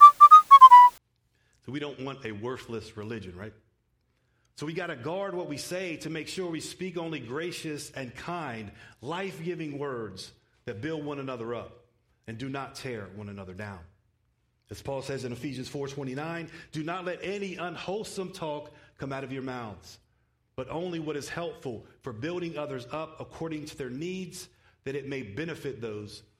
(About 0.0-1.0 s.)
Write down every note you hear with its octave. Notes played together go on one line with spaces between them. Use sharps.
D6
D6
D#6
C#6
C6
B5